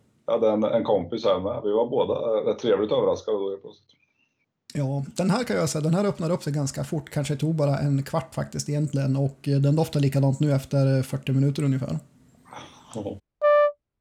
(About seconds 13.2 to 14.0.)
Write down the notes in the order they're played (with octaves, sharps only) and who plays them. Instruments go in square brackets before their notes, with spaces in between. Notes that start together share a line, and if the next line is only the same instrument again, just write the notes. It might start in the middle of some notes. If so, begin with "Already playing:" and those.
[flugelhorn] D5